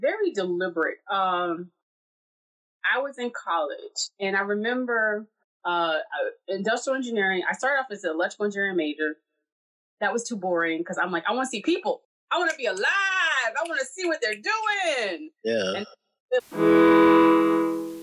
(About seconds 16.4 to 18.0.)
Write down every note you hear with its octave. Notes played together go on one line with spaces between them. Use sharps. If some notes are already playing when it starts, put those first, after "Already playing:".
E3 G#3